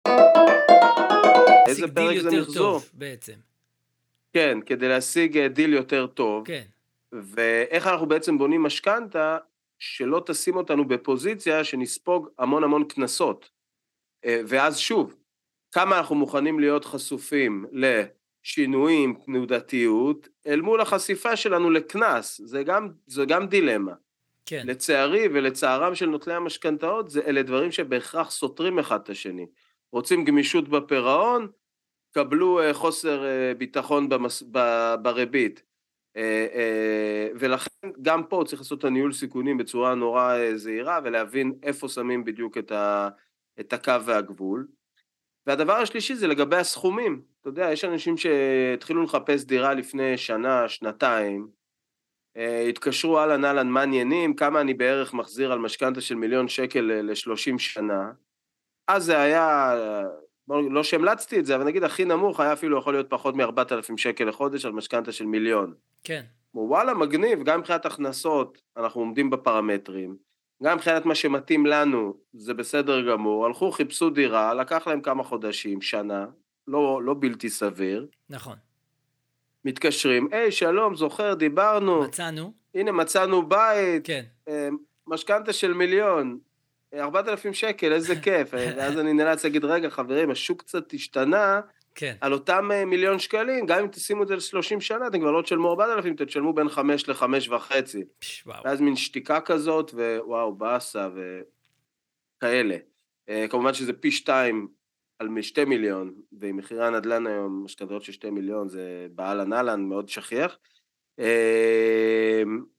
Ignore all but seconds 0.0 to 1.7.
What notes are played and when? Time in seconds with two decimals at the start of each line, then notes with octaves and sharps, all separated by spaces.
0.06 B3
0.18 E5
0.35 E4
0.47 D5
0.69 F5
0.82 A#4
0.97 F#4
1.10 G#4
1.24 F#5
1.35 B4
1.47 F#5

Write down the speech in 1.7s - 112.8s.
איזה פרק זה מחזור? טוב, בעצם. כן, כדי להשיג uh, דיל יותר טוב. כן. ואיך אנחנו בעצם בונים משכנתה, שלא תשים אותנו בפוזיציה שנספוג המון המון קנסות. Uh, ואז שוב, כמה אנחנו מוכנים להיות חשופים ל... שינויים, תנודתיות, אל מול החשיפה שלנו לקנס, זה גם, זה גם דילמה. כן. לצערי ולצערם של נוטלי המשכנתאות, אלה דברים שבהכרח סותרים אחד את השני. רוצים גמישות בפירעון, קבלו uh, חוסר uh, ביטחון במס, ב, בריבית. Uh, ולכן גם פה צריך לעשות את הניהול סיכונים בצורה נורא זהירה ולהבין איפה שמים בדיוק את, ה, את הקו והגבול. והדבר השלישי זה לגבי הסכומים. אתה יודע, יש אנשים שהתחילו לחפש דירה לפני שנה, שנתיים, אה, התקשרו אהלן אהלן מה עניינים, כמה אני בערך מחזיר על משכנתה של מיליון שקל ל-30 שנה. אז זה היה, לא שהמלצתי את זה, אבל נגיד הכי נמוך היה אפילו יכול להיות פחות מ-4,000 שקל לחודש על משכנתה של מיליון. כן. וואלה, מגניב, גם מבחינת הכנסות, אנחנו עומדים בפרמטרים. גם מבחינת מה שמתאים לנו, זה בסדר גמור, הלכו, חיפשו דירה, לקח להם כמה חודשים, שנה, לא, לא בלתי סביר. נכון. מתקשרים, היי, שלום, זוכר, דיברנו. מצאנו. הנה, מצאנו בית. כן. אה, משכנתה של מיליון, 4,000 שקל, איזה כיף. ואז אני נאלץ להגיד, רגע, חברים, השוק קצת השתנה, כן. על אותם אה, מיליון שקלים, גם אם תשימו את זה ל-30 שנה, אתם כבר לא תשלמו 4,000, אתם תשלמו בין 5 ל-5 וחצי. ואז מין שתיקה כזאת, ווואו, באסה וכאלה. אה, כמובן שזה פי 2 על 2 מיליון, ועם מחירי הנדל"ן היום, משכנתאות של 2 מיליון, זה באהלן אהלן מאוד שכיח. אה,